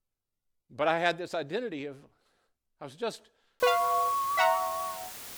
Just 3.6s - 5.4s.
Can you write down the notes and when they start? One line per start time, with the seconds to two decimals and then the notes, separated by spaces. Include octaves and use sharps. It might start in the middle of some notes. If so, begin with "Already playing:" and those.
3.63 B4 F5 C#6
4.37 E5 F#5 A#5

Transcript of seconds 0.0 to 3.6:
But I had this identity of, I was just